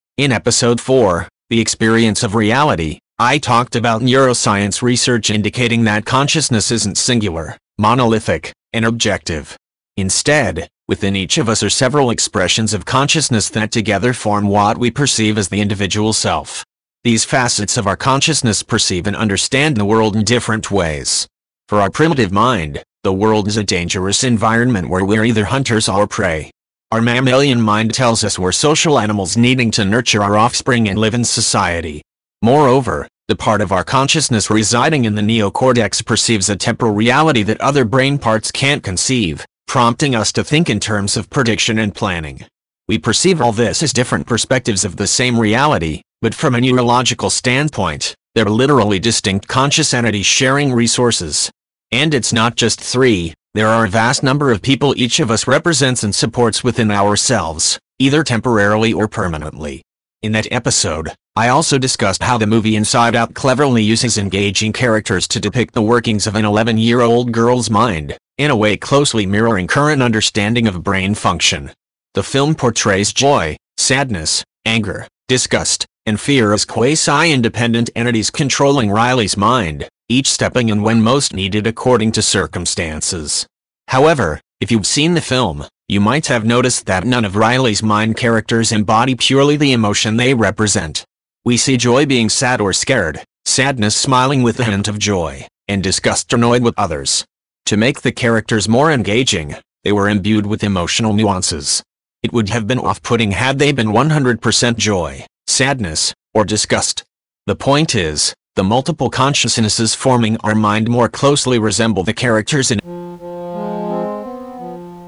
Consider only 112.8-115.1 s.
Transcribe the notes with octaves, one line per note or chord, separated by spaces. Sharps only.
F3
F3
G#3
C4
B3
F3